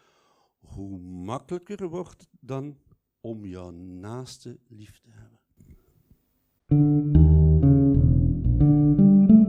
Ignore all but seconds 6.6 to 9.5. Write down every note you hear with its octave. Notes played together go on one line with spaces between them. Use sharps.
D3
D#2
C#3
E1
A#1
D3
G3
A3